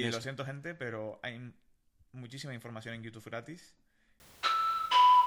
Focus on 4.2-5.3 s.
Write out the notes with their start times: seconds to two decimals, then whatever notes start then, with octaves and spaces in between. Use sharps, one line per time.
4.44 E6
4.91 B5